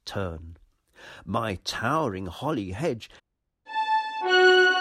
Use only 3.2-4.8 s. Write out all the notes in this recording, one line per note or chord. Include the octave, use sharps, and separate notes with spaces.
A5
F#4 F#6